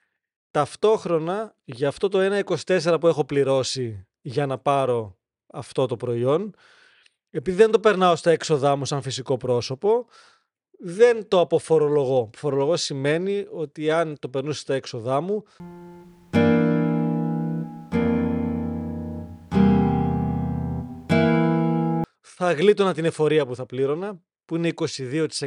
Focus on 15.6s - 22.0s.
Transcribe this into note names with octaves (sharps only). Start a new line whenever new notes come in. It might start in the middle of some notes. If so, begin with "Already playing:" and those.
Already playing: F3
E3 A#3 D4
F2 E3 A#3 D4
E2 C3 G3 A#3
E3 A#3 E4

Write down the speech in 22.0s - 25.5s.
θα γλίτωνα την εφορία που θα πλήρωνα, που είναι 22%